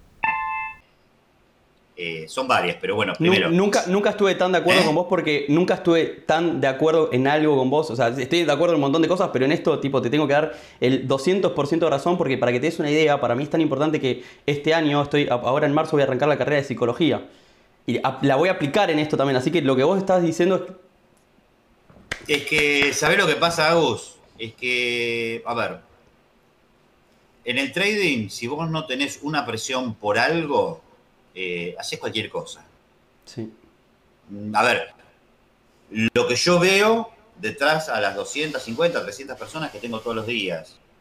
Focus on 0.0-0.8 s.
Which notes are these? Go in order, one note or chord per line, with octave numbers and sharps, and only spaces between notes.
A5 C6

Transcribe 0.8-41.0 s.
eh, son varias, pero bueno, primero, Nunca, nunca estuve tan de acuerdo ¿Eh? con vos porque nunca estuve tan de acuerdo en algo con vos. O sea, estoy de acuerdo en un montón de cosas, pero en esto, tipo, te tengo que dar el 200% de razón porque para que te des una idea, para mí es tan importante que este año, estoy ahora en marzo voy a arrancar la carrera de psicología. Y la voy a aplicar en esto también. Así que lo que vos estás diciendo es es que, ¿sabés lo que pasa, Agus? Es que, a ver, en el trading, si vos no tenés una presión por algo, eh, haces cualquier cosa. Sí. Mm, A ver, lo que yo veo detrás a las 250, 300 personas que tengo todos los días,